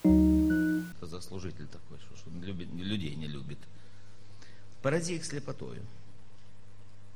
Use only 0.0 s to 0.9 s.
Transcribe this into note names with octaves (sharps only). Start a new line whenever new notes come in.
D2 F#3 D#4
F3 F#6